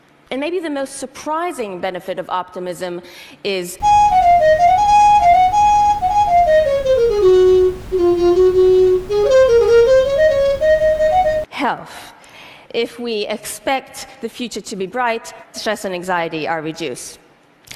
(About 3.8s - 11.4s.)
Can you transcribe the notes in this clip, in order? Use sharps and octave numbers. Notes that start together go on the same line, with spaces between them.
G#5
F#5
F5
D#5
F5
F#5
G#5
G#5
F5
F#5
G#5
F#5
G#5
F5
D#5
C#5
C5
A#4
G#4
F#4
F#4
F4
F4
F#4
F#4
G#4
C#5
C5
A#4
G#4
A#4
C5
C#5
D#5
C#5
D#5
D#5
D#5
F#5
D#5